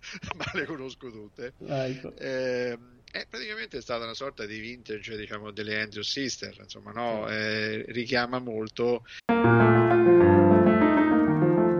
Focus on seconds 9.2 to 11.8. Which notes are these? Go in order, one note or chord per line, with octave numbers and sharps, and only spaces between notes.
A#3
A#2
A3
F4
F4
F3
G2
F3
A3
A3
D#4
D#4
A#3
D#3
F3
A3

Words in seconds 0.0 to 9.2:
ma le conosco tutte ecco. Eh, è praticamente è stata una sorta di vintage diciamo, delle Andrew Sister, insomma, no? Eh, richiama molto